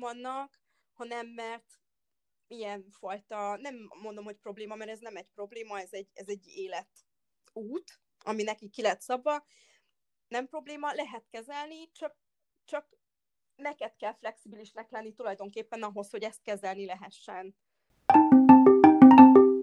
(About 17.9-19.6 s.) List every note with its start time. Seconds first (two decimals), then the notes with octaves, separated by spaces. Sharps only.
18.10 G5
18.14 D#4 A5
18.32 C4
18.49 C4 A5
18.66 G4
18.84 D#4 G5
19.02 C4
19.11 A#5
19.18 C4 A5
19.36 G4